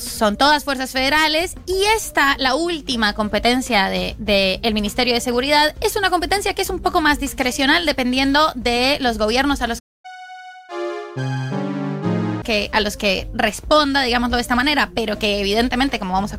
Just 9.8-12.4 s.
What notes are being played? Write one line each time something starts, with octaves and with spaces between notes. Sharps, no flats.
F#5
F4 G#4 D5
C3 G#5 G6
D3 G3 C#4
A2 F3 D#4 G#4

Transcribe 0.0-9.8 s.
Son todas fuerzas federales y esta, la última competencia del de, el Ministerio de Seguridad, es una competencia que es un poco más discrecional dependiendo de los gobiernos a los